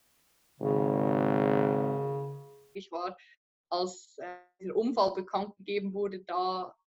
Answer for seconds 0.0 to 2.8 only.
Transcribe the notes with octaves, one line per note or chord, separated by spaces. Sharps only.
G#1 C#3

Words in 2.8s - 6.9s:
ich war, als äh, der Unfall bekannt gegeben wurde. Da